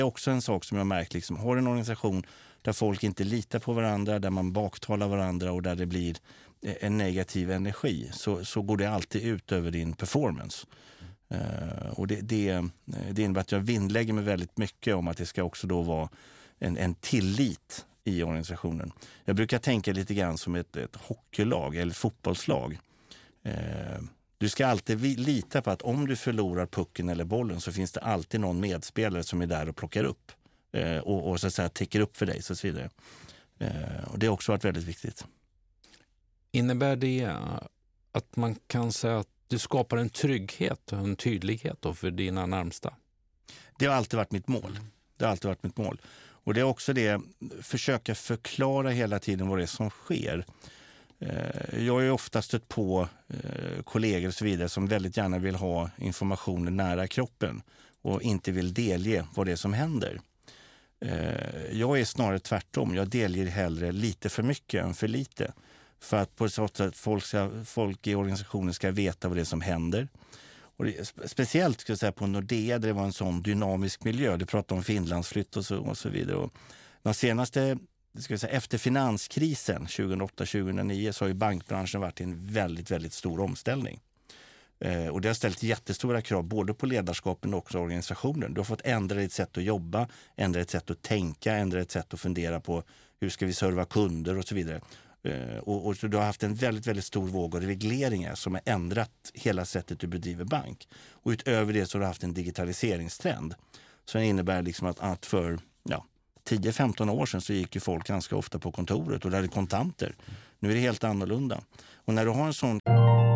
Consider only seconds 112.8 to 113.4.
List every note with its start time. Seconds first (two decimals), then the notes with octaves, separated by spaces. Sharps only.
112.86 A#2 G3 A#3 F5
112.96 C6
113.07 A#5
113.18 A5